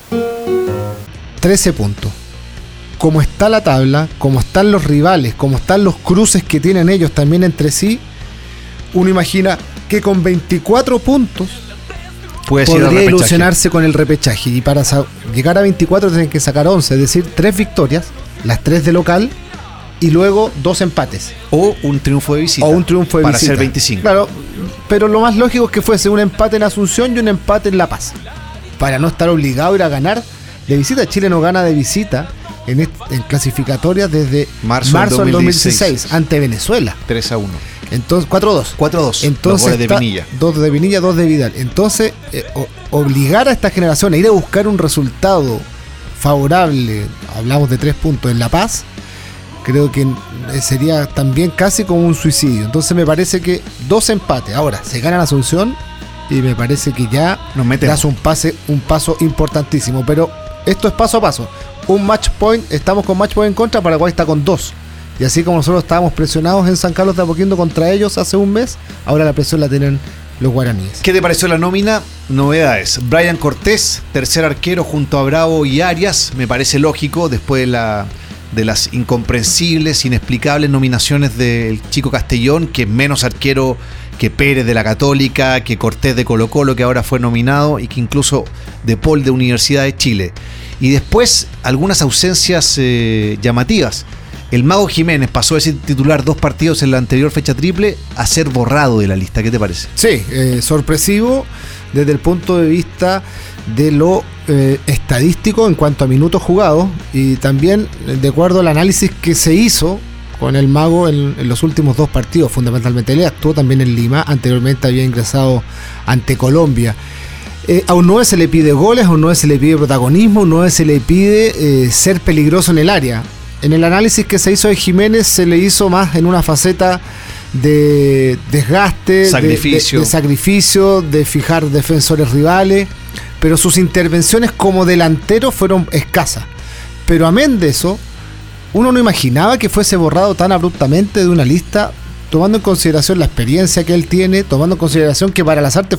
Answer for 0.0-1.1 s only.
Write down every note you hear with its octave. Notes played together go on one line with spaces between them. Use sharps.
A#3
F#4
G#2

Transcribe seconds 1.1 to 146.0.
13 puntos. Como está la tabla, como están los rivales, como están los cruces que tienen ellos también entre sí, uno imagina que con 24 puntos Puedes podría ilusionarse con el repechaje. Y para llegar a 24 tienen que sacar 11, es decir, 3 victorias, las 3 de local, y luego dos empates. O un triunfo de visita. O un triunfo de para visita. ser 25. Claro, pero lo más lógico es que fuese un empate en Asunción y un empate en La Paz. Para no estar obligado a ir a ganar de visita. Chile no gana de visita en, en clasificatorias desde Marzo marzo, del del 2016. 2016 ante Venezuela. 3 a 1. Entonces, 4-2. 4-2. Entonces, goles de Pinilla. dos de Pinilla, dos de Vidal. Entonces, eh, o- obligar a esta generación a ir a buscar un resultado favorable, hablamos de tres puntos en La Paz, creo que eh, sería también casi como un suicidio. Entonces me parece que dos empates. Ahora, se gana la Asunción y me parece que ya Nos das un pase, un paso importantísimo. Pero esto es paso a paso. Un match point, estamos con match point en contra, Paraguay está con dos. Y así como nosotros estábamos presionados en San Carlos de Apoquindo contra ellos hace un mes, ahora la presión la tienen los guaraníes. ¿Qué te pareció la nómina? Novedades. Brian Cortés, tercer arquero junto a Bravo y Arias. Me parece lógico después de, la, de las incomprensibles, inexplicables nominaciones del chico Castellón, que es menos arquero que Pérez de la Católica, que Cortés de Colo Colo, que ahora fue nominado, y que incluso de Paul de Universidad de Chile. Y después algunas ausencias eh, llamativas. El Mago Jiménez pasó de ser titular dos partidos en la anterior fecha triple a ser borrado de la lista. ¿Qué te parece? Sí, eh, sorpresivo desde el punto de vista de lo eh, estadístico en cuanto a minutos jugados y también de acuerdo al análisis que se hizo con el mago en, los últimos dos partidos, fundamentalmente él actuó también en Lima, anteriormente había ingresado ante Colombia. Eh, a un 9 se le pide goles, a un 9 se le pide protagonismo, a un 9 se le pide eh, ser peligroso en el área. En el análisis que se hizo de Jiménez se le hizo más en una faceta de desgaste, de- de- Sacrificio. de, sacrificio, de fijar defensores rivales, pero sus intervenciones como delantero fueron escasas. Pero amén de eso, uno no imaginaba que fuese borrado tan abruptamente de una lista, tomando en consideración la experiencia que él tiene, tomando en consideración que para las artes